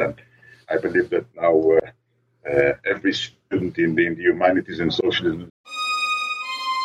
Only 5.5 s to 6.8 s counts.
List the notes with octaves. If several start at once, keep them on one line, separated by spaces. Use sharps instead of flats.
D#6
C6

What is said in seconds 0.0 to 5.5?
and I believe that now uh, every student in the, in the, humanities and social